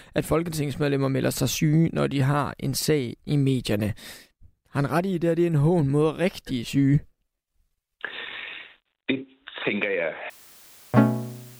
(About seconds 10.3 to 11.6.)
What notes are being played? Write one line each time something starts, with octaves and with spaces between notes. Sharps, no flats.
B2 A3 C#4